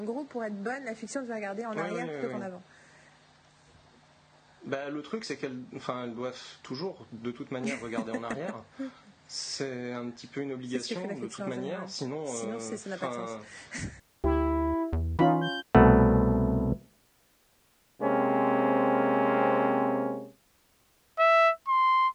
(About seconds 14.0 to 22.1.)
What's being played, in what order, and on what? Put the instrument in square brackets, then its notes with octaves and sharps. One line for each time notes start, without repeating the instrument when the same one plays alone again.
[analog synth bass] D2 [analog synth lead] E4 [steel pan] G4
[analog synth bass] E2
[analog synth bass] E3 [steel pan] C#4 F4 B5 [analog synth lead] D#4
[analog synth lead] G6
[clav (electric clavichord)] C2 B2 A3 F#5
[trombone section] C3 G#3 A#3 C4 C#4
[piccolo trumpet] E5
C6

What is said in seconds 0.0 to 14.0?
gros, pour être bonne, la fiction, vas regarder en arrière plutôt qu'en avant. Bah, le truc, c'est qu'elles enfin, elles doivent toujours, de toute manière, regarder en arrière. C'est un petit peu une obligation, de toute manière. Sinon, Sinon euh, ça n'a pas de sens.